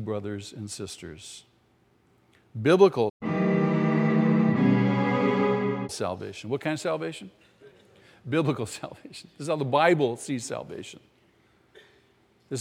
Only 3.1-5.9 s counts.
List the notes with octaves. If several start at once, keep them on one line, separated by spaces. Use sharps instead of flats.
D#3 E3 F#3 A3 G4
B2 G3 B3 C#4 G4 G#4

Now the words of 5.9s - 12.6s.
salvation. What kind of salvation? Biblical salvation. This is how the Bible sees salvation. This